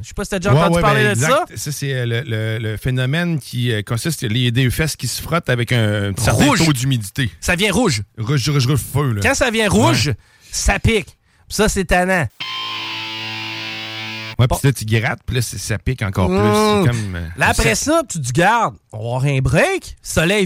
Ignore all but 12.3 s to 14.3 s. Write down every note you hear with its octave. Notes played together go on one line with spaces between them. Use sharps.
A2 C6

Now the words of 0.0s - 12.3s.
Je sais pas si t'as déjà entendu ouais, parler ben, de ça. Ça, c'est euh, le, le- le phénomène qui euh, consiste les des fesses qui se frottent avec un, un certain Rouge. taux d'humidité. Ça vient rouge. Rouge, rouge, rouge, feu, là. Quand ça vient rouge, ça pique. Ça, c'est tannant.